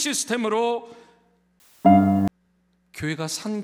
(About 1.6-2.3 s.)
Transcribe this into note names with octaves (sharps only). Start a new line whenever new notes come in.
G2 F5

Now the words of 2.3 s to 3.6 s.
교회가 산